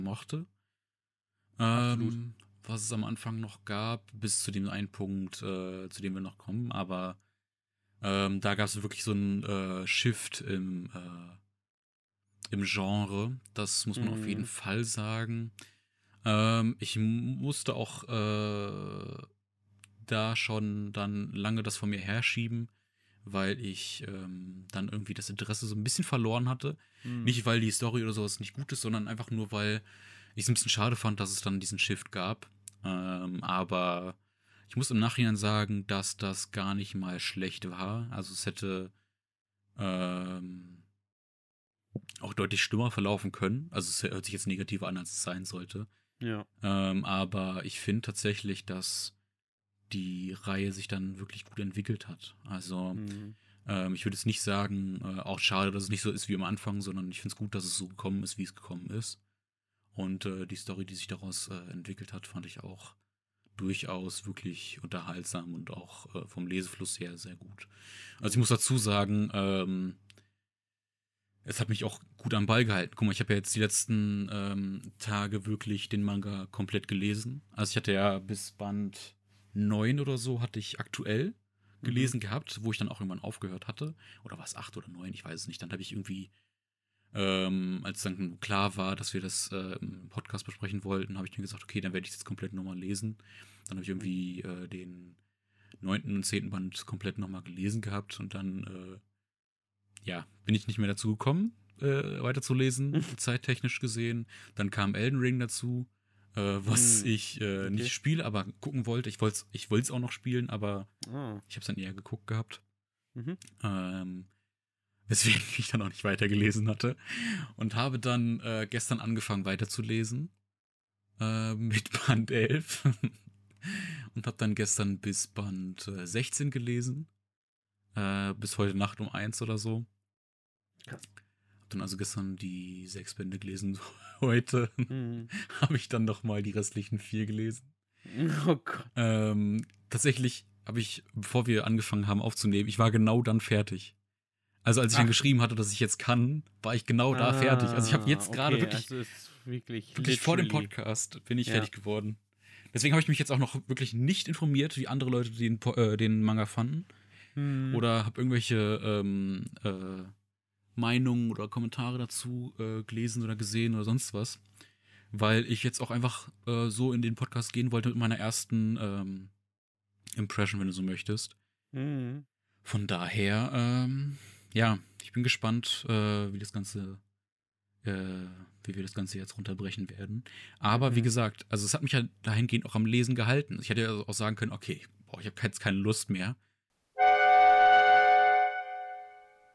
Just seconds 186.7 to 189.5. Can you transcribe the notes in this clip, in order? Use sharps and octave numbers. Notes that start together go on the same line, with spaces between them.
G#4 C5 D5 F#5